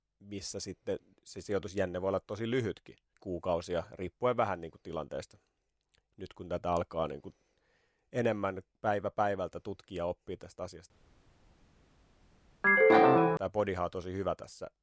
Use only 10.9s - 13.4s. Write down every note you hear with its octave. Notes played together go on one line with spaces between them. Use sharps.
G3 G#6 C7
A4 C5 F#5
A2 C#4 D4 E4 F#5 G5
C#2 C3 A5
E3 G#5